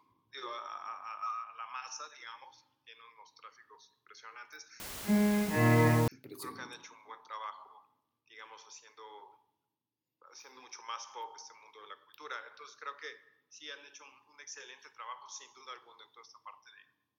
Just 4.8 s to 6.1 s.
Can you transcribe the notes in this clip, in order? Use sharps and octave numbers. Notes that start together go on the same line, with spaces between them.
G#3
A#2 D#3